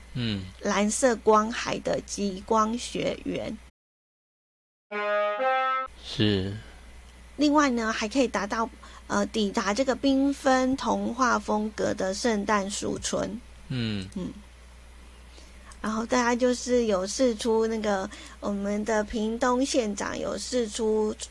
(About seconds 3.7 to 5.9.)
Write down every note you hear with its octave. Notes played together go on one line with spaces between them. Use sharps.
G#3
C4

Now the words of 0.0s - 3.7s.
嗯，蓝色光海的极光雪原